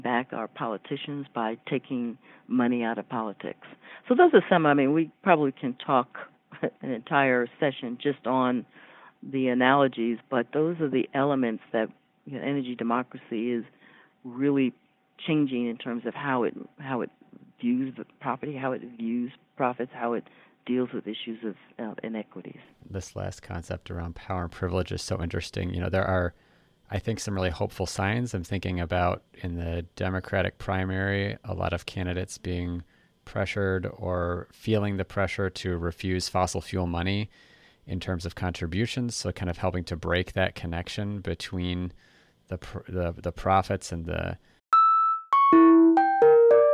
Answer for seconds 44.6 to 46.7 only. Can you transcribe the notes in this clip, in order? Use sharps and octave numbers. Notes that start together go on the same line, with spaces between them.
E6
C#6
E4
G5
A#4
D5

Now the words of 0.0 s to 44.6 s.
back our politicians by taking money out of politics. So those are some. I mean, we probably can talk an entire session just on the analogies, but those are the elements that you know, energy democracy is really changing in terms of how it how it views the property, how it views profits, how it deals with issues of uh, inequities. This last concept around power and privilege is so interesting. You know, there are, I think, some really hopeful signs. I'm thinking about in the Democratic primary, a lot of candidates being pressured or feeling the pressure to refuse fossil fuel money in terms of contributions. So, kind of helping to break that connection between the the, the profits and the